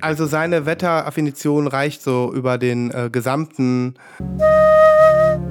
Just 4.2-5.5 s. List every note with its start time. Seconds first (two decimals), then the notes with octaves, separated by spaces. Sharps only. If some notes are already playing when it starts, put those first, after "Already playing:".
Already playing: D2 C#3 F#3
4.40 D#5
4.93 D2 C#3 F3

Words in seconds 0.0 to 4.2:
Also seine Wetteraffinition reicht so über den äh, gesamten